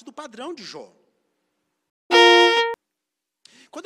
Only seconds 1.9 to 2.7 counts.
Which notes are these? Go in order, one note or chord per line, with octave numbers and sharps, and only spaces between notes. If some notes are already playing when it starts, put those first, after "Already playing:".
F4 A#4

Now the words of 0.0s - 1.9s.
do padrão de Jó.